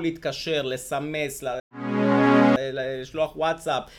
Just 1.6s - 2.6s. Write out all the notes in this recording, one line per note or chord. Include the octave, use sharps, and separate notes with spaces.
B2 G#3 C#4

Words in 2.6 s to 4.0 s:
לשלוח וואטסאפ,